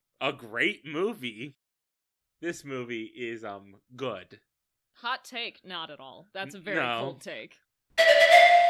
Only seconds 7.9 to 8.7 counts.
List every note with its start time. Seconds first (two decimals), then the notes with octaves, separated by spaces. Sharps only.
7.98 E5
8.08 D5
8.19 E5
8.31 F5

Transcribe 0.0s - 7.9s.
A great movie. This movie is um good. Hot take, not at all. That's a very No. cold take.